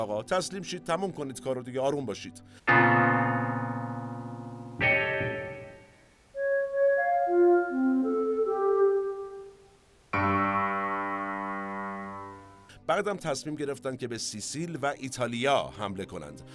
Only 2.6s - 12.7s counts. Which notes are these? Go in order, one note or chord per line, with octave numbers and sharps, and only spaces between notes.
A#2 C#3 B3 C4 F4 A4
G4 A4 C#5 D#5 G5
C#5
C#5
F5
F4
C4
A4
G4
G2 C#6 E6 D7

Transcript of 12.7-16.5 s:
بعدم تصمیم گرفتن که به سیسیل و ایتالیا حمله کنند.